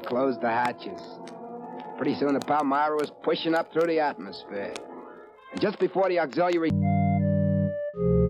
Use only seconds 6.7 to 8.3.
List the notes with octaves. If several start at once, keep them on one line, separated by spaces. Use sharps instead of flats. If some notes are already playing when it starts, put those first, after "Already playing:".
Already playing: G2 D#3 G3
F5
D5
D2 C3 F3 G#4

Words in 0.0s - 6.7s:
closed the hatches. Pretty soon the Palmyra was pushing up through the atmosphere. And just before the auxiliary